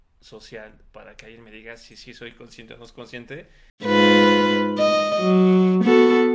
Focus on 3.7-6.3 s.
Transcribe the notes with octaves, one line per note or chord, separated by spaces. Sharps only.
G#2 F4 B4
D#5
F#3
B3 F#4 A4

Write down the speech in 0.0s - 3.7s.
social para que alguien me diga si sí soy consciente o no es consciente,